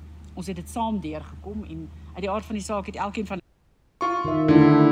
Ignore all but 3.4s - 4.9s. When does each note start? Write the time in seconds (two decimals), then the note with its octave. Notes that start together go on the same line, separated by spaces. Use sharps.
4.01 F4 C#6
4.25 D#3 E5
4.48 D3 A3 E4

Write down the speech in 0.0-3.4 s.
ons het dit saam deurgekom en uit die aard van die saak het elkeen van